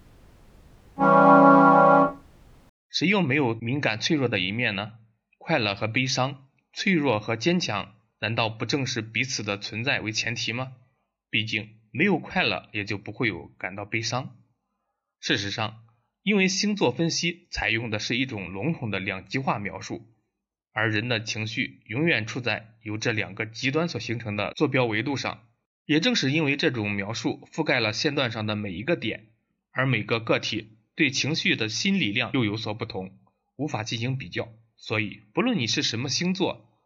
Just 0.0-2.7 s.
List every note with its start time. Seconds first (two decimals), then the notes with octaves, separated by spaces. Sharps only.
0.99 E3 G3 C#4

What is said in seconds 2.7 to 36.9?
谁又没有敏感脆弱的一面呢？快乐和悲伤，脆弱和坚强，难道不正是彼此的存在为前提吗？毕竟没有快乐，也就不会有感到悲伤。事实上，因为星座分析采用的是一种笼统的两极化描述，而人的情绪永远处在由这两个极端所形成的坐标维度上。也正是因为这种描述覆盖了线段上的每一个点，而每个个体。对情绪的心理量又有所不同，无法进行比较，所以不论你是什么星座，